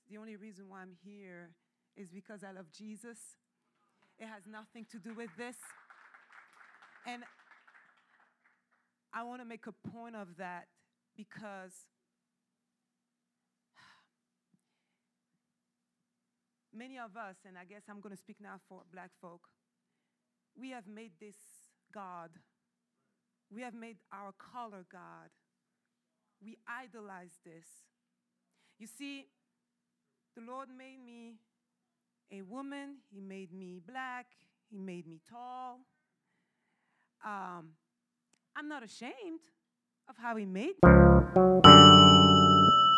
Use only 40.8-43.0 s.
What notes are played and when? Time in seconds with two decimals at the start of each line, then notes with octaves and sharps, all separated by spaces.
40.83 C#2 F3
41.36 F#3
41.64 F#2 D3 G3 E6 F#7